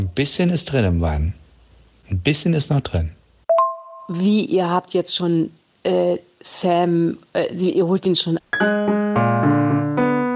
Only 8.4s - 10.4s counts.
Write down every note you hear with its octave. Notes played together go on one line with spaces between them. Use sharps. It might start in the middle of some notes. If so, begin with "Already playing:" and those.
G#6
G#3 F#6
G#3
A#2
D3
D3
B3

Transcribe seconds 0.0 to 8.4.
ein bisschen ist drin im Wein. Ein bisschen ist noch drin. Wie, ihr habt jetzt schon äh, Sam, äh, ihr holt ihn schon